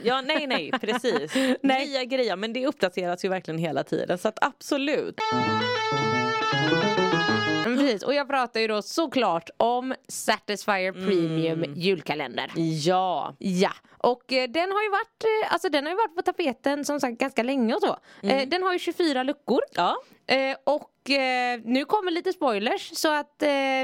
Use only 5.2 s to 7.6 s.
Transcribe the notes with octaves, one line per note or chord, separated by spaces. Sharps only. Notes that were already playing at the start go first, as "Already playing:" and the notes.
Already playing: A4
B2
G#2
A2
B4
A4
C#3
A2
B2
A4
C#3 G#4
D#3
E3 B4
G#3 A4
F#3 A4
E3 G#4
A2
D#3